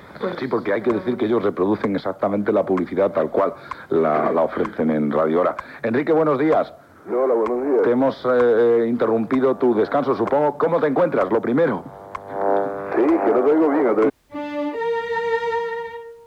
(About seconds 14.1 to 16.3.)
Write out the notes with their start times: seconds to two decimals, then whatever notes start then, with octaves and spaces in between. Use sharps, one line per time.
14.33 D4
14.78 A#4